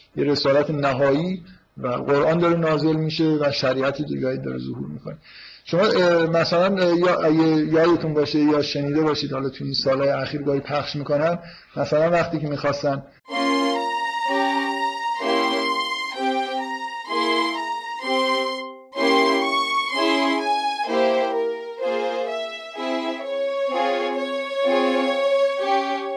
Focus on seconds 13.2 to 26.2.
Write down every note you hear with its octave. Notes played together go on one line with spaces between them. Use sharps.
A#3 C#4 F4 C6
A#5
C#4 G4
A#3 C#4 E4 G4 C6
C4 G4 G5
A#5
A#3 E4 G#4 C6
A#5
C4 G4 C6
A#3 C#4 E4 G4 C6
C#6
C#4 E4 G#4 C6
G#5
A#3 E4 G4 C5
A#4
A#3 F4 G#4 C5
E5
C4 E4 G#4 E5
C#5
C4 F4 G#4
C#5
C4 F4 G#4
C#4 G4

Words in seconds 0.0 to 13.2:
یه رسالت نهایی و قرآن داره نازل میشه و شریعت دیگه داره ظهور می‌کنه. شما مثلا یا یادتون باشه یا شنیده باشید حالا تو این سالهای اخیر گاهی پخش می‌کنن. مثلا وقتی که می‌خواستن